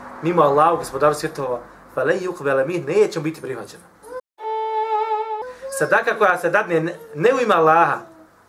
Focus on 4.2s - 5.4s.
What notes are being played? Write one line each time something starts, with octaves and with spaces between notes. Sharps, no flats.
A4